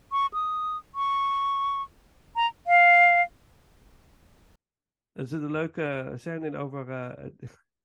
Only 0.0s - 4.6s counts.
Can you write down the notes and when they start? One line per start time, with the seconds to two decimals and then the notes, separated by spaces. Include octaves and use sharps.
0.12 C#6
0.33 D#6
0.95 C#6
2.36 A#5
2.67 F5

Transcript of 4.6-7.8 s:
er zit een leuke scène in over eh,